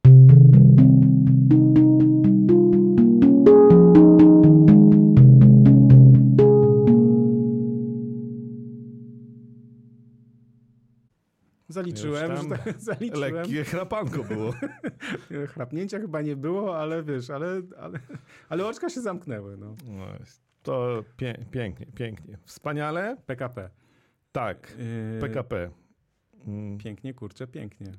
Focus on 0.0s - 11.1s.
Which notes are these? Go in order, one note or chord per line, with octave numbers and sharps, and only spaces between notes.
C3
D#3
G3
C4
C3
C3
D#4
D#4
D#4
G3
F4
G3
A#3
C#4
G#4
F3
D#4
D#4
D#3
G#3
G#3
C3
G#3
C#4
C3
C3
G#4
A#2
A#3